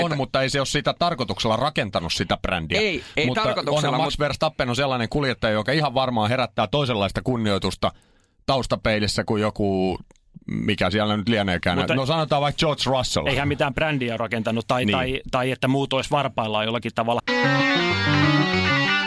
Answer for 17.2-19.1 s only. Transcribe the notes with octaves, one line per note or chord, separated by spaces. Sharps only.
B3 C#4
C#3 C4
C4 C#4
B3
F3
A#3
G2
D3
C4
C#4 D#4
F#3
F#2 C#4
C#3 D4
C#4
G3 D4